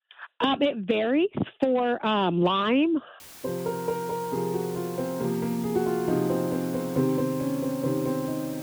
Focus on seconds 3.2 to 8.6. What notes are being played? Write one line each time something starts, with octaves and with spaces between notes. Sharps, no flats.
C3 F3 C5
A#4
A#4
A#4
C3 F3 G#4
F#4
F4
C4
C3 F3 A#3
A#3
G#4
F#4
F4
C3 F3 D#4
C4
C4
C4
C3 D#3 C4
C4
C#4
C4
C3 D#3 C4
C4
D#4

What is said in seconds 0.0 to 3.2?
Um, it varies for um, Lime.